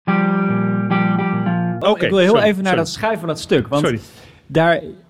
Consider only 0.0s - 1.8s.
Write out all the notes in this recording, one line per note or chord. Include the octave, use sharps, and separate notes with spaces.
F3 G3 G4
A#2
F3 G3 G4
G3 G4
A#2
F3 F4